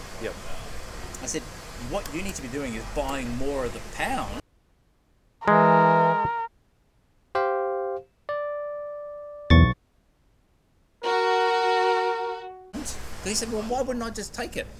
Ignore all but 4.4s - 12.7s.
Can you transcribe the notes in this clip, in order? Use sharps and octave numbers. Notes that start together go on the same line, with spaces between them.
E3 G#3 A#4
G4 C5 F5
D5
B1 E2 C#6 A6
F#4 A#4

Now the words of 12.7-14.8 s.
Because he said, well, why wouldn't I just take it?